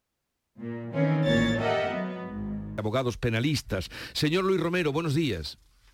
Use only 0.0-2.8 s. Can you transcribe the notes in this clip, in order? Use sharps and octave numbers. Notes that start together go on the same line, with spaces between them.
A#2
D#3 E3 C4 C#4
A1 E2 A#2 C#5 A6
G4 A4 A#4 D#5 E5 F#5
F#3 B3
G#1 G#2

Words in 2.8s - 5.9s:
Abogados Penalistas. Señor Luis Romero, buenos días.